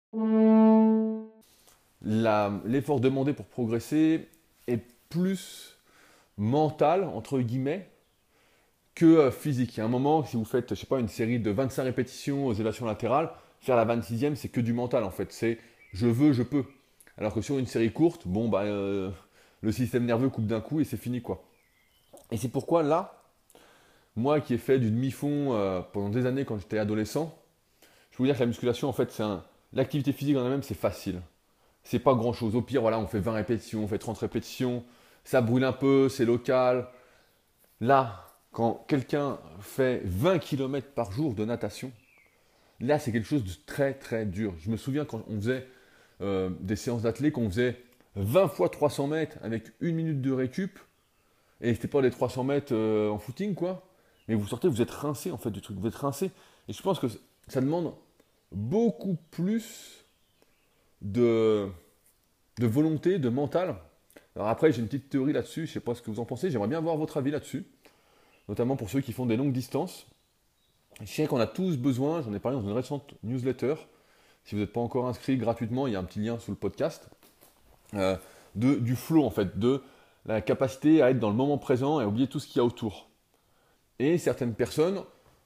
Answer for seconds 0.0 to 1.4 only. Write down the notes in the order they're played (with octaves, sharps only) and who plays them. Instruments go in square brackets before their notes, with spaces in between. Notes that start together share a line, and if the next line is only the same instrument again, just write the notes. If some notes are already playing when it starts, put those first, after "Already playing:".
[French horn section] A3